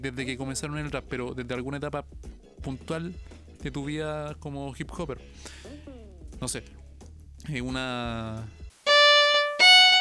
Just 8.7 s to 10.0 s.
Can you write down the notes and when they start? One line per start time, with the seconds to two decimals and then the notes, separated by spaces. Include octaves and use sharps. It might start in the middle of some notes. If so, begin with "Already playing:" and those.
8.87 D5
9.59 F#5